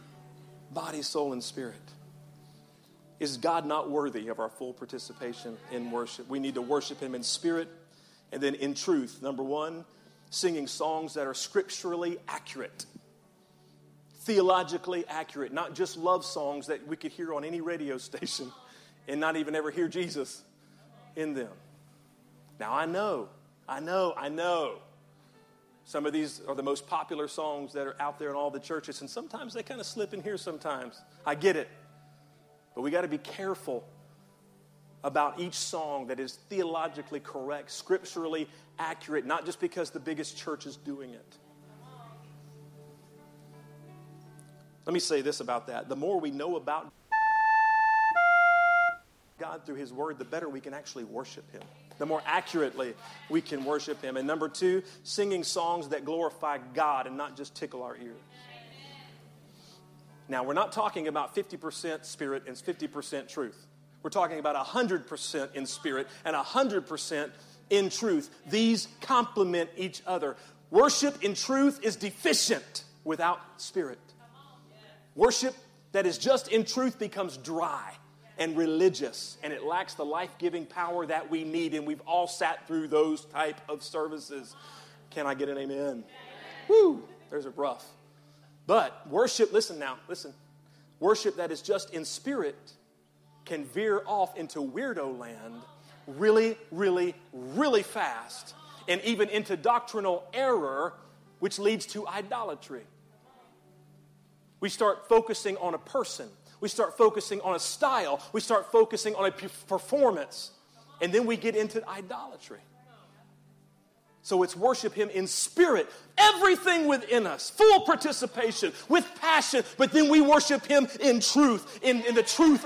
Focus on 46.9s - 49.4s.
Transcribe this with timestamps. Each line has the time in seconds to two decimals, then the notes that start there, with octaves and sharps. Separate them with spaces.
47.12 A5
48.16 F5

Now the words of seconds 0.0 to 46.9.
Body, soul, and spirit. Is God not worthy of our full participation in worship? We need to worship him in spirit and then in truth. Number one, singing songs that are scripturally accurate theologically accurate, not just love songs that we could hear on any radio station and not even ever hear Jesus in them. Now, I know, I know, I know. Some of these are the most popular songs that are out there in all the churches, and sometimes they kind of slip in here sometimes. I get it. But we got to be careful about each song that is theologically correct, scripturally accurate, not just because the biggest church is doing it. Let me say this about that. The more we know about